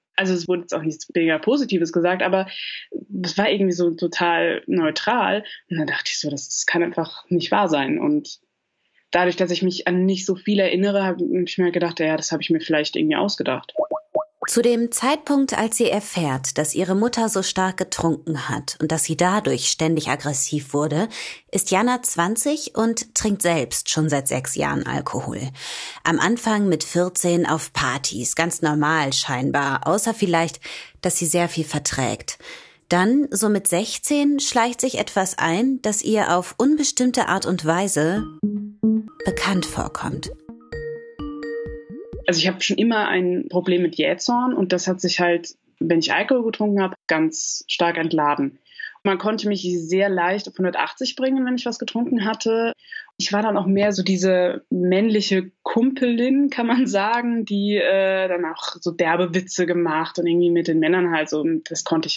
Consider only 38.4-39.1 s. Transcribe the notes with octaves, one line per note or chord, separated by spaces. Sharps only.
G#3
A3